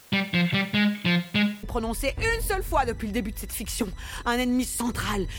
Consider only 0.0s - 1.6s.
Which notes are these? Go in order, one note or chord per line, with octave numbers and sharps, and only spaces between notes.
G3
F3
G3
G#3
F3
G#3